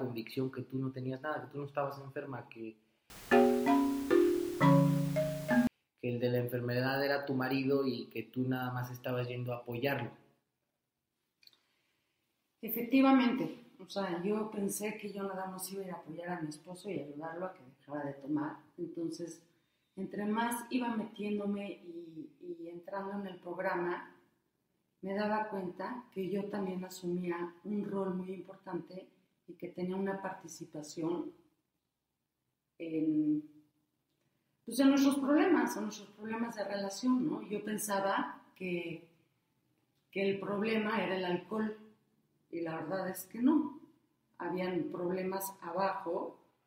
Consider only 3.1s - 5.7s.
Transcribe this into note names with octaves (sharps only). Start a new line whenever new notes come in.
B3 F#4 G#4 C#5 F5 G5
C#4 F5 B5
D#4 F4 G4 B4
D3 F3 C#4 C#5 B5 C#6
D#5
A#3 B3 D#5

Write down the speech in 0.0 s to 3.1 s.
convicción que tú no tenías nada, que tú no estabas enferma, que,